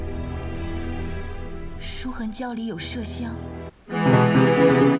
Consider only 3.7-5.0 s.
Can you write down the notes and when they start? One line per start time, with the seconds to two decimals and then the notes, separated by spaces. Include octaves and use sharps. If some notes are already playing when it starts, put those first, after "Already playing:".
3.90 E3 G#3 B3
4.06 C3
4.12 B2
4.35 C3
4.57 C#3
4.69 C3
4.80 C#3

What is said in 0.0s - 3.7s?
书痕胶里有麝香，